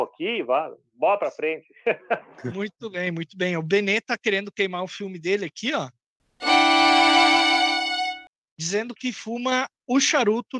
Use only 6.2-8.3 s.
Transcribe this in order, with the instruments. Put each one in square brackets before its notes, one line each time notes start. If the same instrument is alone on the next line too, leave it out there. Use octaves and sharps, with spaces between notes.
[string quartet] D4 E4 G5 [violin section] F#5